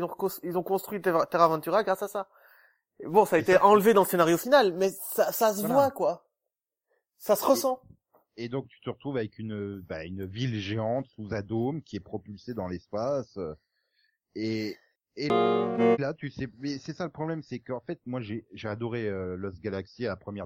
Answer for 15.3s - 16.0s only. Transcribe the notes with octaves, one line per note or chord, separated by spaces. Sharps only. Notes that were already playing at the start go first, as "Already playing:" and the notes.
Already playing: A#2 F#3 A#3 F4 G#4
A#2 F#3 A#3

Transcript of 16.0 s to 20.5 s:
là tu sais, mais c'est ça le problème, c'est qu'en fait moi j'ai j'ai adoré euh, Lost Galaxy à la première